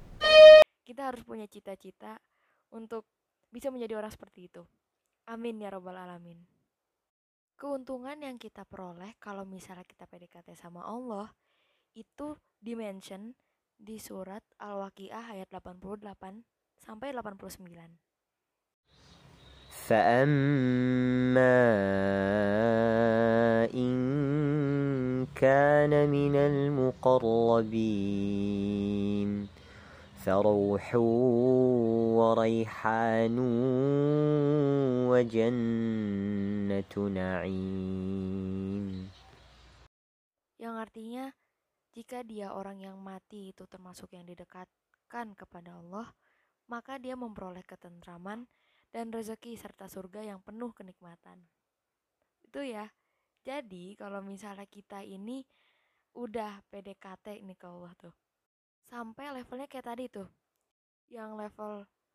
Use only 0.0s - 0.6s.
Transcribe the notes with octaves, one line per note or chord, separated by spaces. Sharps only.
D#5